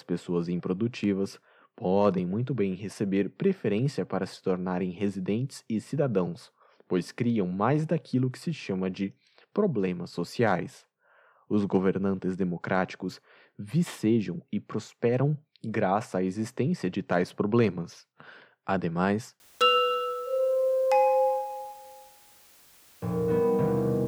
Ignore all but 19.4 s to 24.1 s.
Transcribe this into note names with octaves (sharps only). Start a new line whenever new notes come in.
B4 E6 F7
C5
G#5
F1 A#2
G3 B3 D#4 F#4
E1 C3 D#3 E3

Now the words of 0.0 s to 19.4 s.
pessoas improdutivas podem muito bem receber preferência para se tornarem residentes e cidadãos, pois criam mais daquilo que se chama de problemas sociais. Os governantes democráticos vicejam e prosperam graças à existência de tais problemas. Ademais,